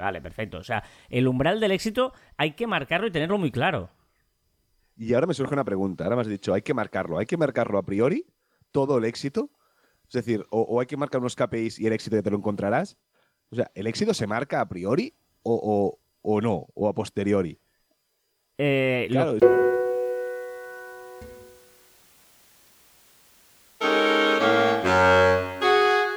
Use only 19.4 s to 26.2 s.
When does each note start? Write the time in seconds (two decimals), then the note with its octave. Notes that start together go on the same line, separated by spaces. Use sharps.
19.42 F#4 B4
23.82 G#3 C#4 D#4 G4 A4 A#4
24.40 A2 A#3 C#4
24.84 F#2
25.62 F#4 G#4